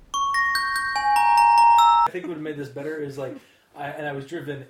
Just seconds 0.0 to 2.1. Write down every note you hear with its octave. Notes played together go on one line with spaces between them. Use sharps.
C#6
A#6
G6
G6
G#5
A#5
A#5
A#5
E6